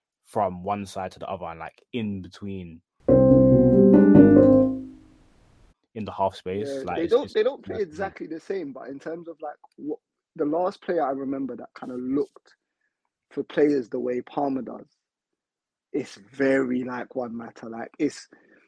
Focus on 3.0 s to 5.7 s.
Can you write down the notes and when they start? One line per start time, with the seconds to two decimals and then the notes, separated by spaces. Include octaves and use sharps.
3.08 C2 C4
3.30 C2
3.51 B2
3.72 G3
3.93 G#3 D4
4.14 G#1 D4
4.36 C4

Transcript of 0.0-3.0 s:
from one side to the other and like in between